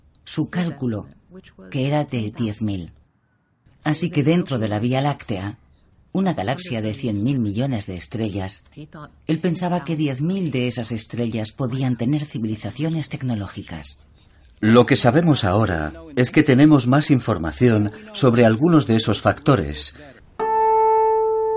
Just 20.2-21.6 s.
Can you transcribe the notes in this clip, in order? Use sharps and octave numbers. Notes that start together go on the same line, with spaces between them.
A4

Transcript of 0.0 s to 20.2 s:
su cálculo, que era de 10.000. Así que dentro de la Vía Láctea, una galaxia de 100.000 millones de estrellas, él pensaba que 10.000 de esas estrellas podían tener civilizaciones tecnológicas. Lo que sabemos ahora es que tenemos más información sobre algunos de esos factores